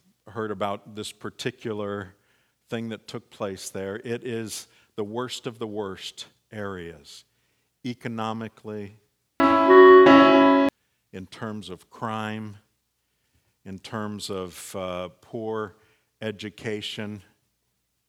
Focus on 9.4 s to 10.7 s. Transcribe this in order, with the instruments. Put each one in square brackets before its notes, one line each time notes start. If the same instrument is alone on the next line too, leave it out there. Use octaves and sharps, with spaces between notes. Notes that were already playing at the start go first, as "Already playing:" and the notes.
Already playing: [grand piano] C#4 E4
[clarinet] F#4
[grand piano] C#4 E4